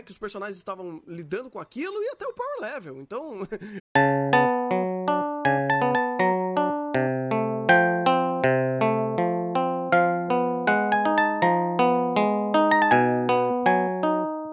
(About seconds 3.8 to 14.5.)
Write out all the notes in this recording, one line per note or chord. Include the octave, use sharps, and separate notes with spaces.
C#3 A5
B3 A5
F#3
D4
C#3 G#5
A5
B3
A5
F#3 A#5
D4
C3
A3
F3 G5
C4
C3
A3
F3
C4
F3 F5
B3
G#3 F#5
G#5
D#4
A5
F3 A#5
B3
G#3
D#4
A#5
A5
B2 G#5
B3
F#3 G#5
D#4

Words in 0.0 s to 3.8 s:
que os personagens estavam lidando com aquilo e até o power level. Então,